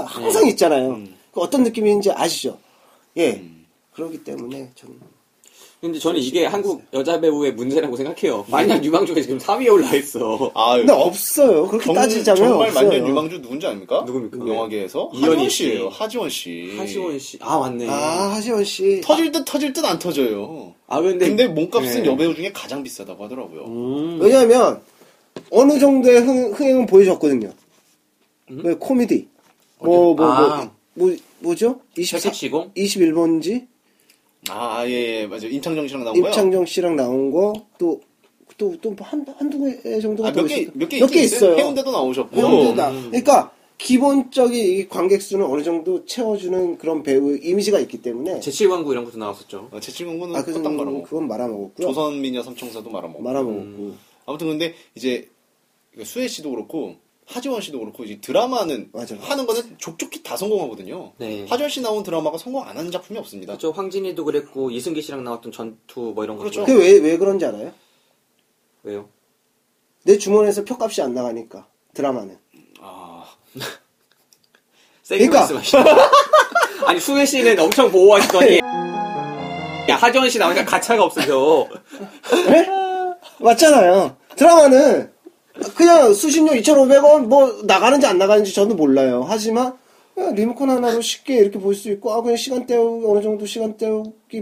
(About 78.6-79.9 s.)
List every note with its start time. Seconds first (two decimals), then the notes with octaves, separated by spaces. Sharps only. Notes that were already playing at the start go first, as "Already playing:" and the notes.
Already playing: B3 G#5
78.72 F3
78.93 G#3
79.15 D3
79.36 F2 F5
79.58 D#3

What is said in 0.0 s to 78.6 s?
항상 있잖아요. 음. 그 어떤 느낌인지 아시죠? 예. 음. 그렇기 때문에 전 근데 저는 이게 한국 여자 배우의 문제라고 생각해요. 만약 유망주가 지금 3위에 올라 있어. 아유, 근데 없어요. 그렇게 정, 따지자면 정말 없어요. 만년 유망주 누군지 아닙니까? 누굽니까? 영화계에서 이현희 하지원 씨. 씨예요. 하지원 씨. 하시원 씨. 아 맞네. 아, 하지원 씨. 터질 듯 터질 듯안 터져요. 아 근데 근데 몸값은 네. 여배우 중에 가장 비싸다고 하더라고요. 음. 왜냐하면 어느 정도의 흥, 흥행은 보여줬거든요. 그 코미디. 뭐, 뭐, 뭐, 아. 뭐, 뭐 죠? 24, 회색시공? 21번지? 아, 예, 예, 맞아요. 임창정 씨랑 나온 거요? 임창정 씨랑 나온 거, 또, 또, 또, 한, 한두 개 정도가 아, 더몇 개, 있어요. 몇 개, 몇개 있어요. 해운대도 나오셨고. 해운대다. 음. 그러니까, 기본적인 이 관객 수는 어느 정도 채워주는 그런 배우 이미지가 있기 때문에. 제칠광구 이런 것도 나왔었죠. 어, 제칠공구는 아, 아, 그건, 딱 말아먹고. 그건 말아먹었고요. 조선미녀 삼총사도 말아먹고. 말아먹었고. 음. 아무튼 근데 이제 그 수혜 씨도 그렇고 하지원 씨도 그렇고 이제 드라마는 맞아요. 하는 거는 족족히 다 성공하거든요. 네. 하지원 씨 나온 드라마가 성공 안 하는 작품이 없습니다. 그렇죠. 황진이도 그랬고 이승기 씨랑 나왔던 전투 뭐 이런 거. 그렇죠. 그게 왜, 왜 그런지 알아요? 왜요? 내 주머니에서 표값이 안 나가니까. 드라마는. 아, 세게 그러니까. 말씀하시죠. 아니 수혜 씨는 엄청 보호하시더니.